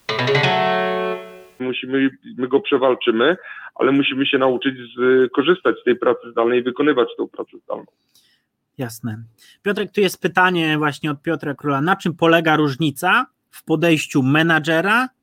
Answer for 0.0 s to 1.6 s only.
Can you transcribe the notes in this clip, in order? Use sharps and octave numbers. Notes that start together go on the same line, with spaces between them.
A2
B2
C#3
D3
F#3 A3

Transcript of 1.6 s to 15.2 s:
musimy, my go przewalczymy, ale musimy się nauczyć z, korzystać z tej pracy zdalnej i wykonywać tą pracę zdalną. Jasne. Piotrek, tu jest pytanie właśnie od Piotra Króla. Na czym polega różnica w podejściu menadżera